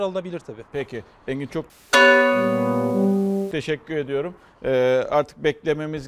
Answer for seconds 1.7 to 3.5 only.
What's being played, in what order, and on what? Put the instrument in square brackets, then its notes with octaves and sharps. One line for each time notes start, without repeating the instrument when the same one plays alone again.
[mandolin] B3 C#5 F#6 [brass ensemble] G4
[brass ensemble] A#2 G3
G3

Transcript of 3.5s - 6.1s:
teşekkür ediyorum. Ee, artık beklememiz